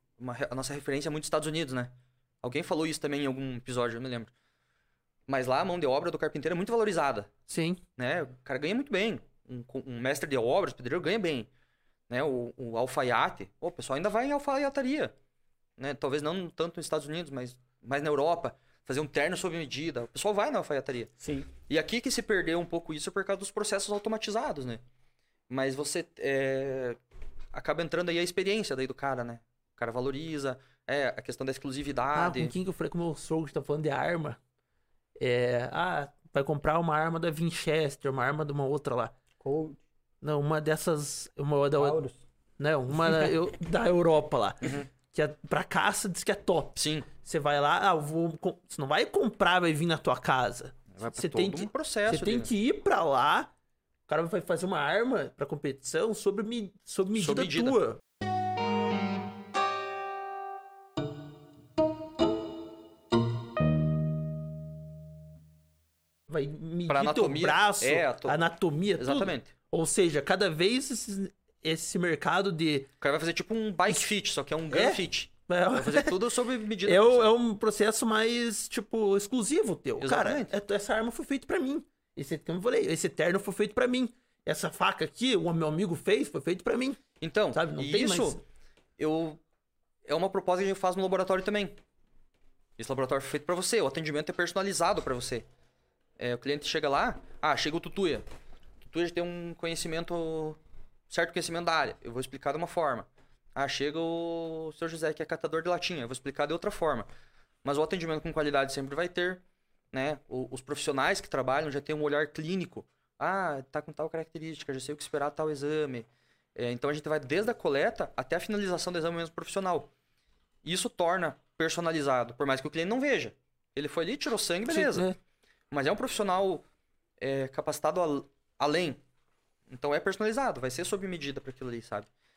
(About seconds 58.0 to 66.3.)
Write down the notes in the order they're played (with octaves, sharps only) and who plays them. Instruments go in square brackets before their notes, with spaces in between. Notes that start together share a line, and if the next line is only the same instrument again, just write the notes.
[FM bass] G#2 [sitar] F#4
[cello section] G#3 [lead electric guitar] A#4
[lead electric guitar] G3
[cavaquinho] F#4 G4 C#5 D#5
[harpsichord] D3
D#4
C4 E4 G#4 A4
A#2 A#4 B5 C6
[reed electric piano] D#2 D#5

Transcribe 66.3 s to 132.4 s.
Vai medir Pra teu braço, é, anatomia, tudo. Exatamente. Ou seja, cada vez esse, esse mercado de. O cara vai fazer tipo um bike fit, só que é um gun É? fit. Vai fazer tudo sob medida. É, o- é um processo mais, tipo, exclusivo teu. Exatamente. Cara, é- essa arma foi feita pra mim. Esse, como eu falei, esse terno foi feito pra mim. Essa faca aqui, o meu amigo fez, foi feito pra mim. Então, Sabe, não tem isso mais- eu é uma proposta que a gente faz no laboratório também. Esse laboratório foi feito pra você, o atendimento é personalizado pra você. É, o cliente chega lá, ah, chega o Tutuia. O Tutuia já tem um conhecimento, certo conhecimento da área. Eu vou explicar de uma forma. Ah, chega o seu José, que é catador de latinha. Eu vou explicar de outra forma. Mas o atendimento com qualidade sempre vai ter, né? O- os profissionais que trabalham já têm um olhar clínico. Ah, tá com tal característica, já sei o que esperar tal exame. É, então a gente vai desde a coleta até a finalização do exame mesmo profissional. Isso torna personalizado, por mais que o cliente não veja. Ele foi ali, tirou sangue, beleza. É. Mas é um profissional é, capacitado al- além. Então é personalizado, vai ser sob medida para aquilo ali, sabe?